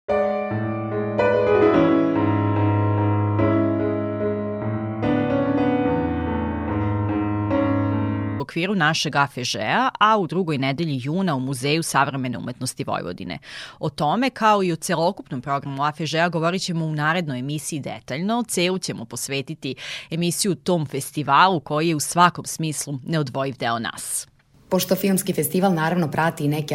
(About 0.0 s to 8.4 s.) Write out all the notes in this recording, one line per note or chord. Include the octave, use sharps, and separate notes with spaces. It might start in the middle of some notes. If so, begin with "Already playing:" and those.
G#3 D5 F#5
A2
G#3
B4 D5
G#3
G#4
F#4
E4 G#4
E3 C#4 E4
G#2
G#2
G#2
G#3 C#4 E4
G#3
G#3
A2
D3 B3 D4
C#4
D3
B3
E2
A3
G#2
G#2
G#2 C#4
A3